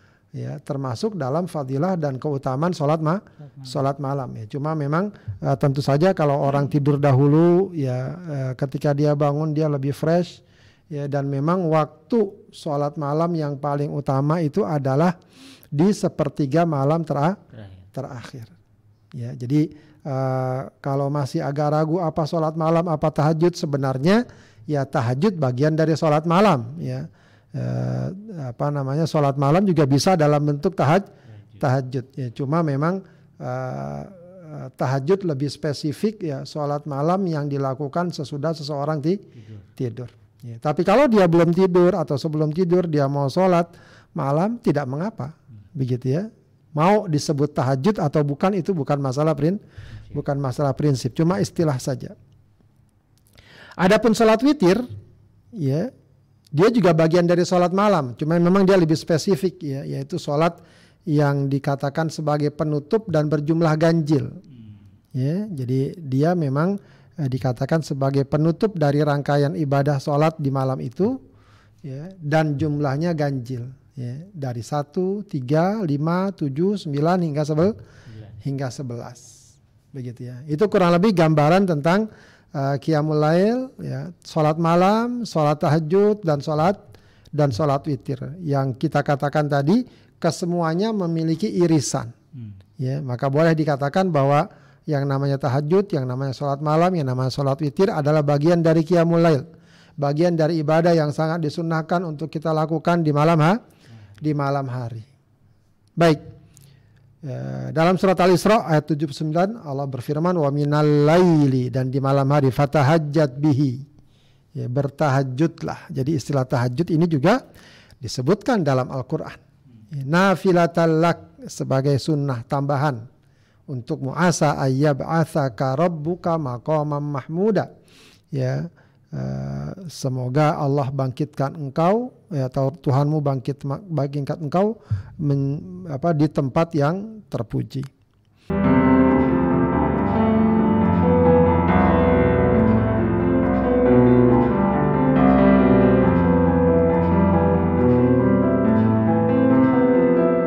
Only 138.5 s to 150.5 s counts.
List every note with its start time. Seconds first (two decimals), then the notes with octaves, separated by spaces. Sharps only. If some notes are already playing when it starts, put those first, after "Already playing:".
Already playing: E2 G3
138.64 C3
138.85 C4
139.07 D2
139.29 F3
139.50 C3
139.72 D2
139.93 G2
140.15 A3
140.38 F3
140.59 G2
140.81 F2
141.02 B3
141.25 E3
141.46 F2
141.68 C2
141.90 B3
142.11 B2
142.34 C2
142.54 A2
142.77 A3
142.98 F3
143.20 C4
143.42 C2
143.64 B3
143.85 B2
144.06 F4
144.28 D2
144.50 G3
144.72 D3
144.94 C4
145.16 C2
145.38 G3
145.59 B2
145.81 C4
146.02 F2
146.24 B3
146.46 E3
146.67 E4
146.90 F2
147.11 G3
147.33 E3
147.54 B3
147.77 B2
147.98 C4
148.20 G3
148.42 E4
148.64 A2
148.86 A3
149.07 E3
149.29 C4
149.50 C3
149.73 B3
149.95 F3
150.17 E4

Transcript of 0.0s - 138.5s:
Ya termasuk dalam fadilah dan keutamaan sholat ma sholat malam. Ya cuma memang uh, tentu saja kalau orang tidur dahulu ya uh, ketika dia bangun dia lebih fresh. Ya dan memang waktu sholat malam yang paling utama itu adalah di sepertiga malam tera terakhir. Ya, jadi uh, kalau masih agak ragu apa sholat malam apa tahajud sebenarnya ya tahajud bagian dari sholat malam. Ya. Uh, apa namanya sholat malam juga bisa dalam bentuk tahaj tahajud. ya cuma memang uh, tahajud lebih spesifik ya sholat malam yang dilakukan sesudah seseorang di tidur, tidur. Ya, tapi kalau dia belum tidur atau sebelum tidur dia mau sholat malam tidak mengapa, begitu ya. Mau disebut tahajud atau bukan itu bukan masalah prin, bukan masalah prinsip, cuma istilah saja. Adapun sholat witir, ya dia juga bagian dari sholat malam, cuma memang dia lebih spesifik ya, yaitu sholat yang dikatakan sebagai penutup dan berjumlah ganjil. Ya, jadi dia memang eh, dikatakan sebagai penutup dari rangkaian ibadah sholat di malam itu ya, dan jumlahnya ganjil ya, dari satu tiga lima tujuh sembilan hingga sebel hingga sebelas. Begitu ya. Itu kurang lebih gambaran tentang uh, qiyamul lail ya sholat malam sholat tahajud dan sholat dan sholat witir yang kita katakan tadi kesemuanya memiliki irisan hmm. ya maka boleh dikatakan bahwa yang namanya tahajud, yang namanya sholat malam, yang namanya sholat witir adalah bagian dari qiyamul lail. Bagian dari ibadah yang sangat disunahkan untuk kita lakukan di malam ha? di malam hari. Baik. Ya, dalam surat Al-Isra ayat 79 Allah berfirman wa minal laili dan di malam hari fatahajjat bihi. Ya, bertahajudlah. Jadi istilah tahajud ini juga disebutkan dalam Al-Qur'an. Ya, nafilatal sebagai sunnah tambahan untuk muasa ayyab'atsaka rabbuka maqaman mahmuda ya uh, semoga Allah bangkitkan engkau ya atau Tuhanmu bangkit bangkitkan engkau men, apa di tempat yang terpuji.